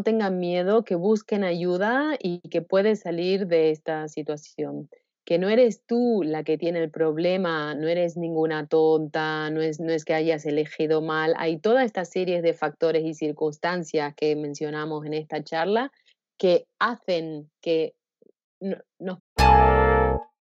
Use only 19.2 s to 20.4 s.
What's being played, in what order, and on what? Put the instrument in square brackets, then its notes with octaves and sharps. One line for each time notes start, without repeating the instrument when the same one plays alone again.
[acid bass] C2 [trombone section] A#3 A4 [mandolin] D5 G#5 A5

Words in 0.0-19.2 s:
tengan miedo, que busquen ayuda y que pueden salir de esta situación que no eres tú la que tiene el problema, no eres ninguna tonta, no es, no es que hayas elegido mal, hay toda esta serie de factores y circunstancias que mencionamos en esta charla que hacen que nos